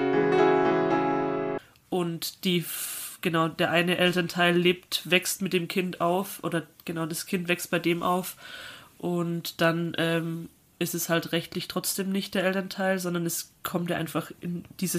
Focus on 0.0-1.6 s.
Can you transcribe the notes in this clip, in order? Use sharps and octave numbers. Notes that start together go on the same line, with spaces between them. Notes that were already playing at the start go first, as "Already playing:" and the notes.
Already playing: C#3 F#4
E3 G#3
F#4
C#3 E4 G#4
E3 G#3
C#3 E4 G#4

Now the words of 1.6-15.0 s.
und die genau der eine Elternteil lebt wächst mit dem Kind auf oder genau das Kind wächst bei dem auf und dann ähm, ist es halt rechtlich trotzdem nicht der Elternteil, sondern es kommt ja einfach in diese